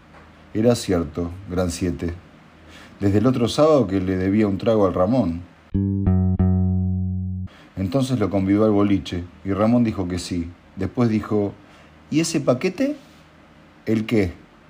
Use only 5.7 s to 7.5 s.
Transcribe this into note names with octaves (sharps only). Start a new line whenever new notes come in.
G2
F#2
F#2